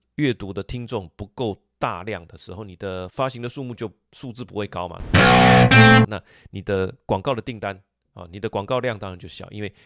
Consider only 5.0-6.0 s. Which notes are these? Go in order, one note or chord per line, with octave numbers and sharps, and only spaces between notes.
B1 F2
A#2 A3 C4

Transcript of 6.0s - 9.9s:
那你的广告的订单啊，你的广告量当然就小，因为